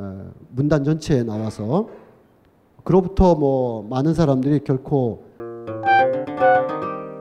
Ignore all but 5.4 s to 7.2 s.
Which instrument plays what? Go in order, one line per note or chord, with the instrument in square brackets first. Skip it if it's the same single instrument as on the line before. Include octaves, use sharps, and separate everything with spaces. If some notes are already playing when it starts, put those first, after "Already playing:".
Already playing: [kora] A#2
A2
[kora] A#2 [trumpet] G5
[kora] C3
D3
D3
[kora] C3 C4 D4 [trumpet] F#5
[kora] D3 D4
D#3 D#4
G3 G4